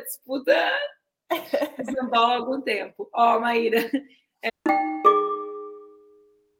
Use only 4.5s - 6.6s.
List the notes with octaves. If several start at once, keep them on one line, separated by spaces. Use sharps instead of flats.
D#4 G5
G#4 D6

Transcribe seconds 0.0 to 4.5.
disputa em São Paulo há algum tempo. Ó, oh, Maíra, é,